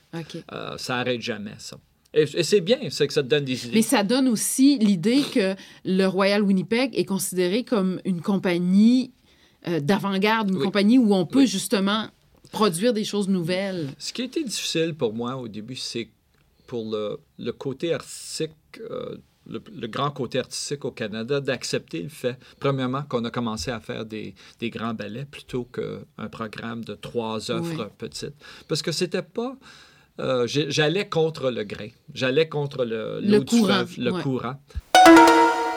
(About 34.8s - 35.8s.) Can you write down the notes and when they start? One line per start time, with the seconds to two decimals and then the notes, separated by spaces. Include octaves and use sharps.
34.95 F#5
35.06 E4
35.16 A#4
35.27 A#4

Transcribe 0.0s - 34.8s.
OK. Euh, ça n'arrête jamais, ça. Et, et c'est bien, c'est que ça te donne des idées. Mais ça donne aussi l'idée que le Royal Winnipeg est considéré comme une compagnie euh, d'avant-garde, une Oui. compagnie où on peut justement produire des choses nouvelles. Ce qui a été difficile pour moi au début, c'est pour le, le côté artistique, euh, le, le grand côté artistique au Canada, d'accepter le fait, premièrement, qu'on a commencé à faire des, des grands ballets plutôt qu'un programme de trois œuvres Oui. petites. Parce que c'était pas. euh, J'allais contre le grain. J'allais contre le, Le courant, fleuve, le ouais. courant.